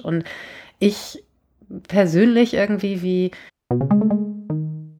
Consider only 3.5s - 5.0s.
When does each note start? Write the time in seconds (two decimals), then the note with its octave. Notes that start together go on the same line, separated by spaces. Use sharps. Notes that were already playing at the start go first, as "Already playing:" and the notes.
3.71 B2
3.81 C#3
3.91 G#3
4.01 A3
4.11 G#3
4.50 D#3